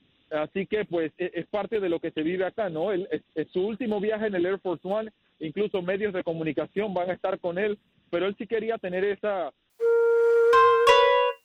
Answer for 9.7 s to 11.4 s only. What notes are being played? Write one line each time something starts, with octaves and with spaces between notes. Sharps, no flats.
A#4
C5
B4 C#5